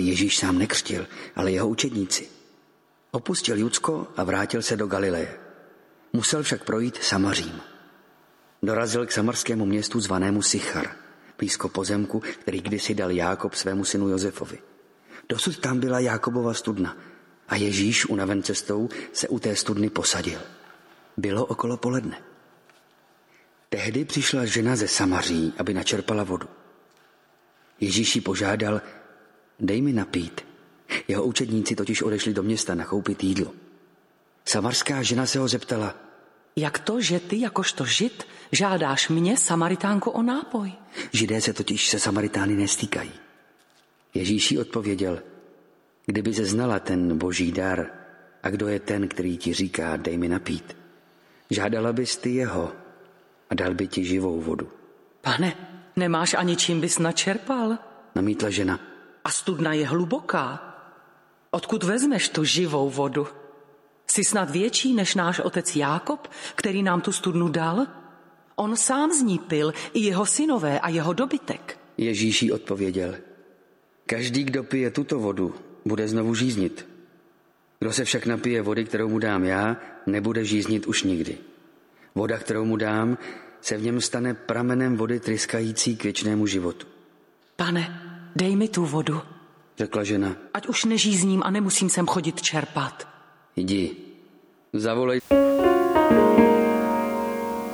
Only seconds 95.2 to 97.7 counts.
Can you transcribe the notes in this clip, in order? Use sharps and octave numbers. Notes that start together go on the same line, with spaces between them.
C#4
F#4
F4
D#4
A#3
G#3
A#3